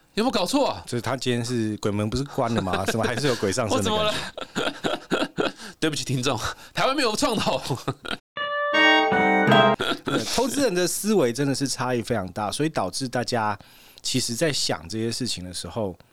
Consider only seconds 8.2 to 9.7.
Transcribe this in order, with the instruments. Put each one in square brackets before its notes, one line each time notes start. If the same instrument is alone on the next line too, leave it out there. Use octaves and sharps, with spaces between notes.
[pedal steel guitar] D5
[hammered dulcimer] A3 G4 [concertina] D#4 A#5 C#6
[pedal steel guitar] G3 C4 D#4 [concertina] F#5
[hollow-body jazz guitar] C2 E5 [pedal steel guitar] G#3 A#4 [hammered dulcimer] C4 F4 [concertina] G#4 C5